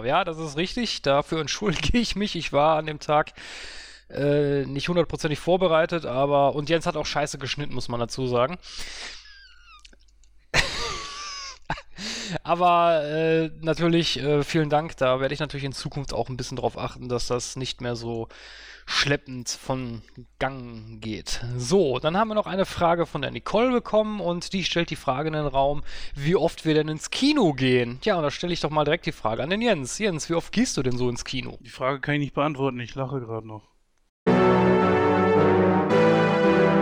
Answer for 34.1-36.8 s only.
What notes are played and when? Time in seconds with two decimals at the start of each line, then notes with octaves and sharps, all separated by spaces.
34.26 E2 B2 F#3 A4
34.81 G2 F#3
35.35 G2 D#3 F#3
35.89 A2 E3 G3 B4
36.43 F#2 E3 G3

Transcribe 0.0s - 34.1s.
Ja, das ist richtig. Dafür entschuldige ich mich. Ich war an dem Tag äh, nicht hundertprozentig vorbereitet, aber und Jens hat auch scheiße geschnitten, muss man dazu sagen. Aber äh, natürlich, äh, vielen Dank. Da werde ich natürlich in Zukunft auch ein bisschen drauf achten, dass das nicht mehr so schleppend von Gang geht. So, dann haben wir noch eine Frage von der Nicole bekommen und die stellt die Frage in den Raum, wie oft wir denn ins Kino gehen. Ja, und da stelle ich doch mal direkt die Frage an den Jens. Jens, wie oft gehst du denn so ins Kino? Die Frage kann ich nicht beantworten, ich lache gerade noch.